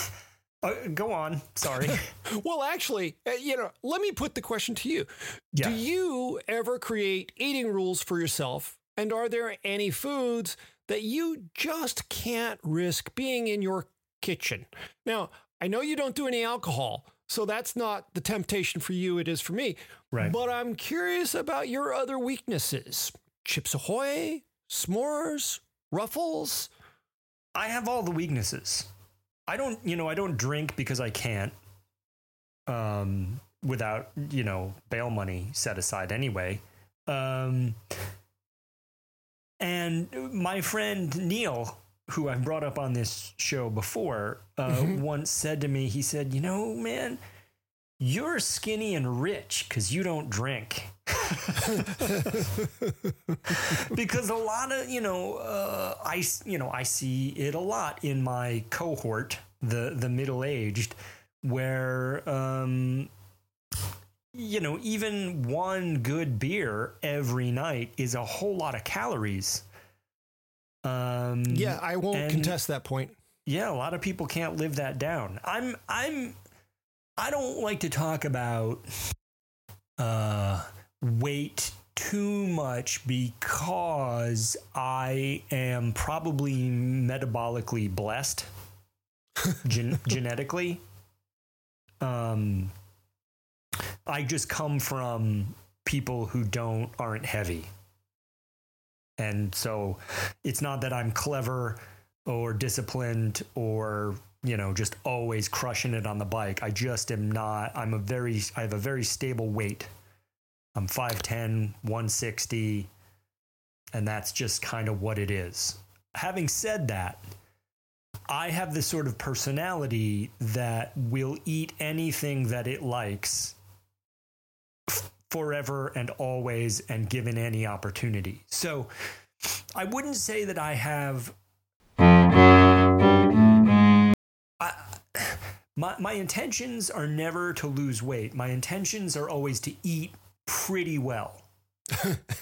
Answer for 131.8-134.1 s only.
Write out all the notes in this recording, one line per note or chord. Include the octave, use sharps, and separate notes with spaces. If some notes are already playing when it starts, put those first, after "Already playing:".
F2 F3
F#2 F#3
G2 G3
A2 A3
G#2 G#3